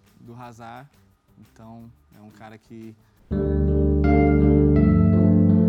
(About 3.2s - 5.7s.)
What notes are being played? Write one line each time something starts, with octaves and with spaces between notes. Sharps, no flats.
D2 D3 G3
D2 D3 G3
D2 D3 G3 F5
D2 D3 G3
G2 F3 A3 E5
G2 F3 A3
F3 A3